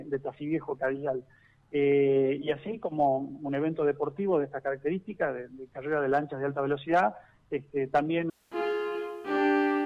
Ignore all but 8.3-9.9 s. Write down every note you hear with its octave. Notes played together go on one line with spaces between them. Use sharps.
F4 G#4
D4 G4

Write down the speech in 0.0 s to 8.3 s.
de Tafí Viejo, Cadillal. Eh, y así como un evento deportivo de esta característica, de, carrera de lanchas de alta velocidad, este, también